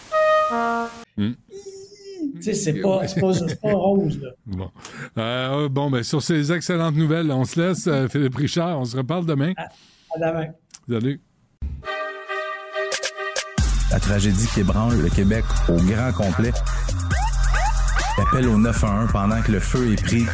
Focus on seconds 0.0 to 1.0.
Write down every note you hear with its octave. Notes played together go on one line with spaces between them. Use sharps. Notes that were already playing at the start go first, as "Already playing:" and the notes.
D#5
A#3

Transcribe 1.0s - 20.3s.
Hmm. Tu sais, c'est pas, c'est pas, pas rose, là. Bon. Euh, bon, ben, sur ces excellentes nouvelles, on se laisse, euh, Philippe Richard. On se reparle demain. À demain. Salut. La tragédie qui ébranle le Québec au grand complet. L'appel au 911 pendant que le feu est pris.